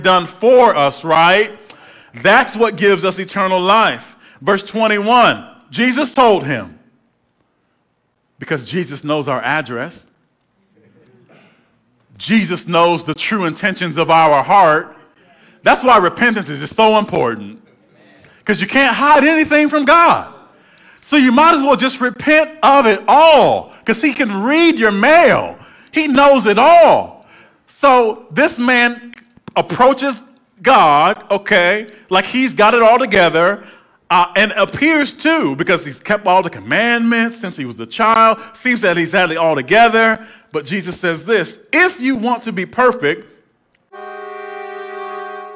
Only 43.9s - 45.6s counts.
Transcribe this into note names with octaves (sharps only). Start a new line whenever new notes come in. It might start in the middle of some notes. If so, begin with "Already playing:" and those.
G#3 F#4 G4 G5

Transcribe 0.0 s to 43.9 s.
done for us, right? That's what gives us eternal life. Verse 21 Jesus told him, because Jesus knows our address, Jesus knows the true intentions of our heart. That's why repentance is so important. Because you can't hide anything from God. So you might as well just repent of it all because he can read your mail. He knows it all. So this man approaches God, okay, like he's got it all together. Uh, and appears to, because he's kept all the commandments since he was a child, seems that he's had it all together. But Jesus says this if you want to be perfect,